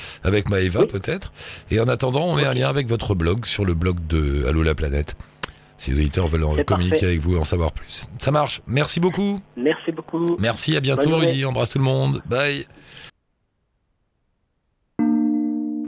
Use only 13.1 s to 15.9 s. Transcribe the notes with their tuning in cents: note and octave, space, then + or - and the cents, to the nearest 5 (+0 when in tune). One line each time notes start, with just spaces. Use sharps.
A#3 -5 D4 +40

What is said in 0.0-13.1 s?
avec Maëva Oui. peut-être. Et en attendant, on met un lien avec votre blog sur le blog de Allô la planète. Si les auditeurs veulent en communiquer parfait. avec vous et en savoir plus. Ça marche. Merci beaucoup. Merci beaucoup. Merci, à bientôt. Rudy. Embrasse tout le monde. Bye.